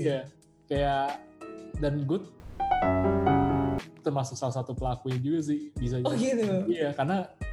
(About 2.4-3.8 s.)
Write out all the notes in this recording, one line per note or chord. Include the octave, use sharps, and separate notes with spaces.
G5
F#5
F#2 E5
G3
C#3 F#5
C#3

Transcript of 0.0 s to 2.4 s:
Iya kayak dan gue